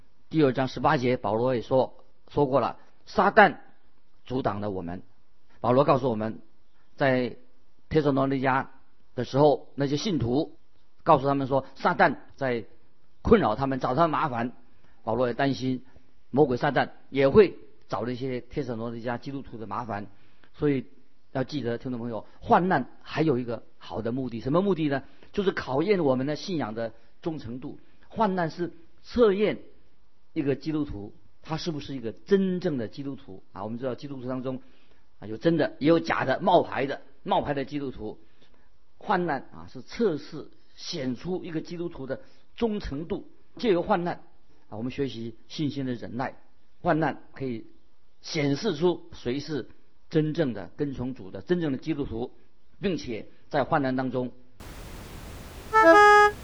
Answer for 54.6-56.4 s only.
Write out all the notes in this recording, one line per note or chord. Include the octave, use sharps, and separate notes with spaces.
A4
E4
G#4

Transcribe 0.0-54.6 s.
第二章十八节，保罗也说说过了，撒旦阻挡了我们。保罗告诉我们，在帖撒罗尼迦的时候，那些信徒告诉他们说，撒旦在困扰他们，找他们麻烦。保罗也担心魔鬼撒旦也会找那些帖撒罗尼迦基督徒的麻烦，所以要记得，听众朋友，患难还有一个好的目的，什么目的呢？就是考验我们的信仰的忠诚度。患难是测验一个基督徒他是不是一个真正的基督徒啊？我们知道基督徒当中啊有真的也有假的冒牌的冒牌的基督徒。患难啊是测试显出一个基督徒的忠诚度。借由患难啊，我们学习信心的忍耐。患难可以显示出谁是真正的跟从主的真正的基督徒，并且在患难当中。